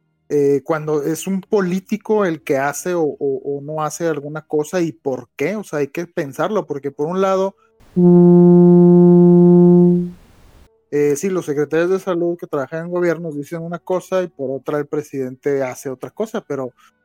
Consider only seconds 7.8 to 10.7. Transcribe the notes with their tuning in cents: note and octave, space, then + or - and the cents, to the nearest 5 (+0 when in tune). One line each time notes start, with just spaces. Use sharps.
F3 +10